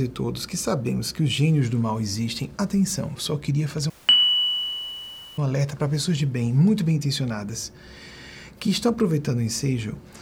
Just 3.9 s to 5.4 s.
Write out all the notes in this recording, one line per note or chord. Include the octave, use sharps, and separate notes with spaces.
F#7